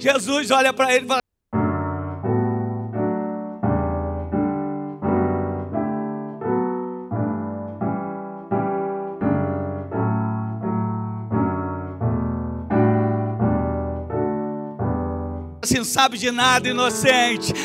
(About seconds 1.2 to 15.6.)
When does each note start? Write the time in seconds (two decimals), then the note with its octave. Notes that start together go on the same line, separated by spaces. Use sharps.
1.53 F#2 D3 F#3
2.23 A2 G3 B3 F#4 A4
2.93 F#3 A3 D4 F#4
3.63 E2 C#3 G3 D4
4.32 D3 G3 D4
5.02 F#2 D3 G3 B3 F#4
5.72 D3 A3 E4 G4
6.41 F#3 B3 F#4 A4
7.11 G2 E3 A3 D4
7.81 E3 G3 C#4
8.51 E3 G3 C#4 G4
9.21 F#2 C#3 G3 D4
9.91 A2 F#3 C#4 E4 A4
10.61 A2 F#3 A3
11.31 F#2 D3 F#3 C#4
12.01 E2 B2 A3
12.70 A2 G3 D4 F#4
13.39 E2 B2 G3 D4
14.10 D3 A3 D4 F#4 A4
14.79 E2 D3 G3 B3